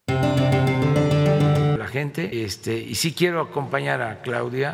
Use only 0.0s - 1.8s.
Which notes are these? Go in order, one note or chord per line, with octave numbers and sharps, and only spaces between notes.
C3
D4
C3
C3
C3
D3
D4
D3
G3
D3
D3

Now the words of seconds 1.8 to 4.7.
la gente este, y sí quiero acompañar a Claudia,